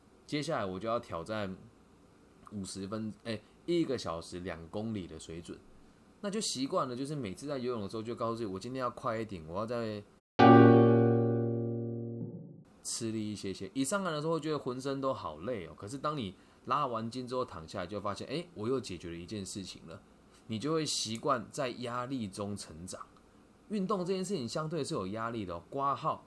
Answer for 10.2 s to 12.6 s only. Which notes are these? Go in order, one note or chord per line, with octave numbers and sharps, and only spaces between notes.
A#2 C#4 F#4 G4 F#5